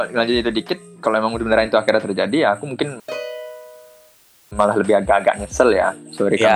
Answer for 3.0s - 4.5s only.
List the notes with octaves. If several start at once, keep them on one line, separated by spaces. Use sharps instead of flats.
B4 D#5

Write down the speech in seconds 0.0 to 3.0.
lanjut itu dikit kalau emang beneran itu akhirnya terjadi ya aku mungkin